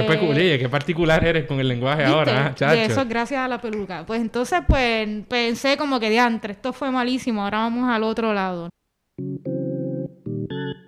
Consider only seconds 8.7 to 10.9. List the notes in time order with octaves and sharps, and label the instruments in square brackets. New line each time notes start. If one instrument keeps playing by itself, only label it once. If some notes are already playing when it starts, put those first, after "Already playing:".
[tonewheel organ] C#3 F#3
C#3 E3 F#3 C4
A#2 D#3 G3
C#3 F#3 A4 F#6 G#6 A6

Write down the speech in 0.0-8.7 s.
Qué peculiar, qué particular eres con el lenguaje ¿Viste? ahora, ¿eh, Y chacho? eso es gracias a la peluca. Pues entonces, pues pensé como que diantre, esto fue malísimo, ahora vamos al otro lado.